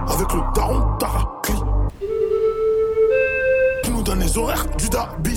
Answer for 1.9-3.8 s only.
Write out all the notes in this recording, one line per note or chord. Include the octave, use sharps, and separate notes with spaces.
G4
A4
G4
A4
A4
C5